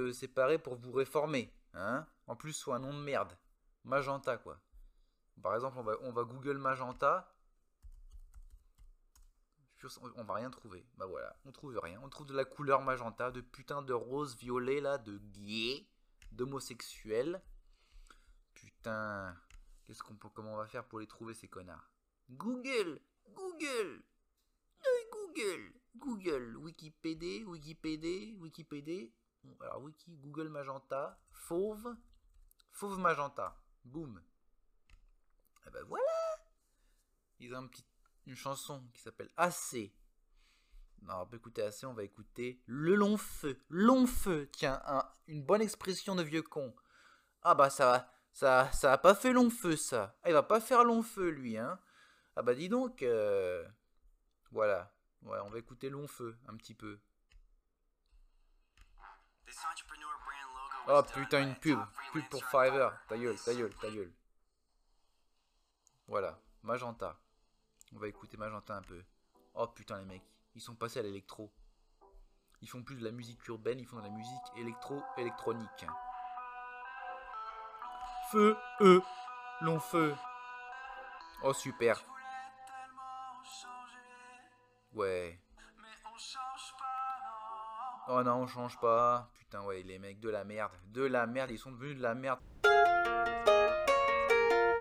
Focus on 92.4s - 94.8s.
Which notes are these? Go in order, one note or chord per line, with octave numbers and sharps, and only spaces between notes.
G#4 F5
F4
A#3
A#3
G#4 D#5
F4
A#3 C#5
A#3
G#4 A#4
F4